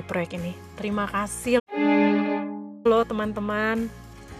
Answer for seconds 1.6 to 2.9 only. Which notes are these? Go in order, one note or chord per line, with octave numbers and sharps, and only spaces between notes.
G#3 D4 G#4